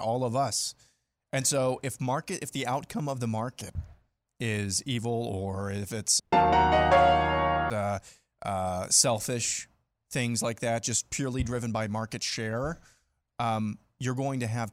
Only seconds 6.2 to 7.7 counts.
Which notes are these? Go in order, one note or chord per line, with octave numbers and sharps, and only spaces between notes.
D#2 D#3 F#3 F5 A5
F#5 A#5
D#5 F#5
C#5 F5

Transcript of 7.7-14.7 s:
uh, uh, selfish, things like that, just purely driven by market share, um, you're going to have